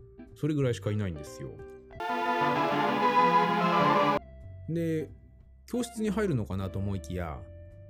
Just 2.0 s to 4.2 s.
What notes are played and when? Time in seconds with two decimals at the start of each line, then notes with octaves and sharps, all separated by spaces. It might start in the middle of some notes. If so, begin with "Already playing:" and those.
Already playing: F4 A4
2.09 B3
2.25 B3
2.41 D3
2.55 D3 E4 G#4
2.71 G#3 F4 A4
2.87 B3
3.02 B3 G#4 B4
3.19 F3
3.34 G#3
3.49 F3
3.60 G#3 C5 E5
3.72 B4 D5
3.80 D3 A4 C5
3.95 G#3 B4 D5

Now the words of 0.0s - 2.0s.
それぐらいしかいないんですよ。